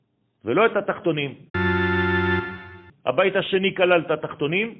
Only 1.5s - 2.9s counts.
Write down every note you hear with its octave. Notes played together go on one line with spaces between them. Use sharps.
F#2 F4 A5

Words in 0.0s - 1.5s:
ולא את התחתונים.